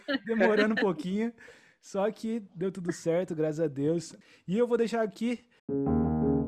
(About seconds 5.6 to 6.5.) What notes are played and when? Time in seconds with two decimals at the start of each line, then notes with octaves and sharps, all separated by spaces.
5.69 C#3
5.86 D#2
6.04 D#2
6.22 C#3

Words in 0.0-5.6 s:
demorando um pouquinho. Só que deu tudo certo, graças a Deus. E eu vou deixar aqui